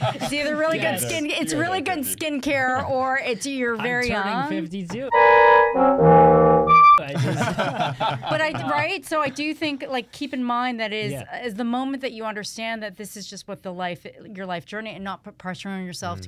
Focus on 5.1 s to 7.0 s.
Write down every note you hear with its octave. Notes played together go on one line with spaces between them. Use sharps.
A#4 B4 D5 G#5 A#5 B5
F#3 C4 C#4
D#2 E3
D6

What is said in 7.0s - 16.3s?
I just but I right. So I do think like keep in mind that is yeah. is the moment that you understand that this is just what the life your life journey and not put pressure on yourself mm-hmm.